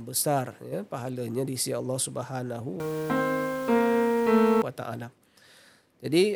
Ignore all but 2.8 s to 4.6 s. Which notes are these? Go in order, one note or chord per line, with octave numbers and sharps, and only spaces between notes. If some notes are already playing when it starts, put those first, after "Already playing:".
Already playing: D#3
C4
A#3
A3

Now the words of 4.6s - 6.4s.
wa taala. Jadi